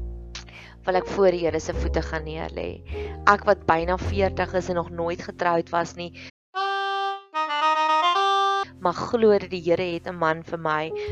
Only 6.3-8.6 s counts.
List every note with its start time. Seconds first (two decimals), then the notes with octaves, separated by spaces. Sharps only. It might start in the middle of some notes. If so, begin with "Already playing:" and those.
6.56 G4
7.34 D#4
7.49 D4
7.61 D#4
7.75 D#4
7.88 D#4
8.02 F4
8.15 G4